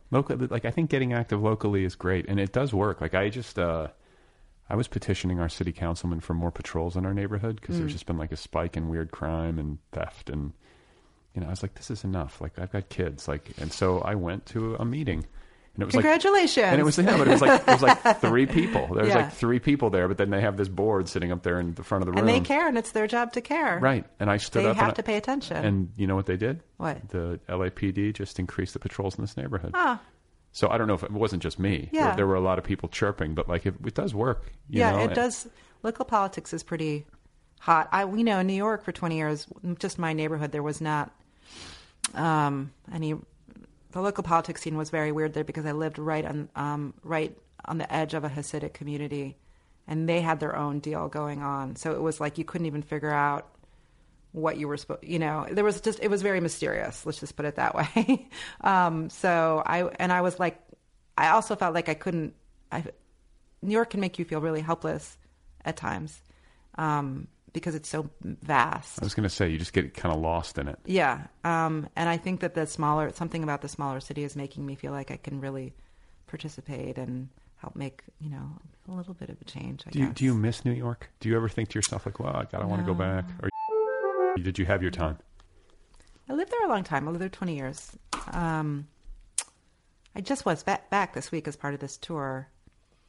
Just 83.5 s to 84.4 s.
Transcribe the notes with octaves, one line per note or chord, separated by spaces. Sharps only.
A5
A4
C5
G4
F#4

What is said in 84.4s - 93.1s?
did you have your time? I lived there a long time. I lived there twenty years. Um, I just was back, back this week as part of this tour.